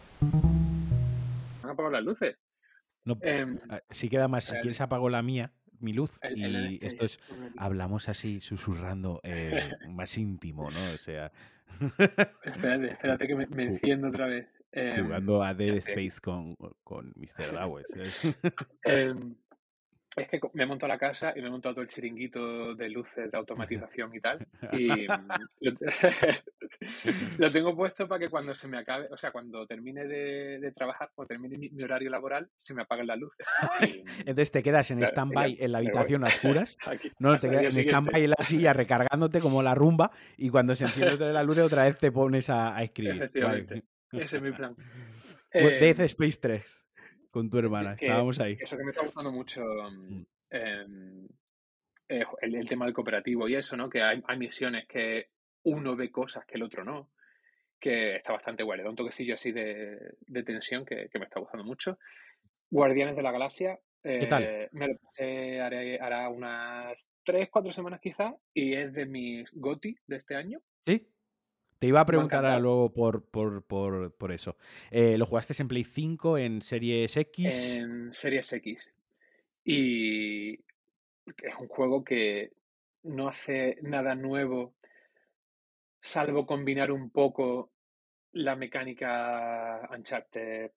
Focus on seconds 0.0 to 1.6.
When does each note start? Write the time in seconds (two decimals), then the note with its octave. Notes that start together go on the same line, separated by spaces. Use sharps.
0.22 D3
0.33 D#3
0.43 C#2 E3
0.91 B2